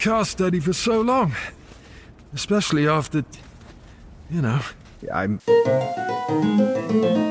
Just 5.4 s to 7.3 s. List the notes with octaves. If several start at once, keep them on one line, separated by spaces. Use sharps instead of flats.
A#4
C3
F5
F#4
B4
D#3
G#3
C4
E3
A3
F3
D#4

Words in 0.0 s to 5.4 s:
car steady for so long. Especially after. You know, I